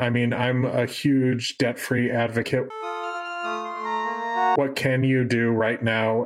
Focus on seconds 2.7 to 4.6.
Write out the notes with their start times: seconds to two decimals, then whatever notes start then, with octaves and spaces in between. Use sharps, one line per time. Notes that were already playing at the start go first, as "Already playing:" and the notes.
Already playing: A4
2.83 F4 D#6
3.03 F6
3.13 F4
3.24 F6
3.44 A3 D#6
3.64 C6
3.74 A3
3.84 A#5
4.05 A#3
4.36 F#4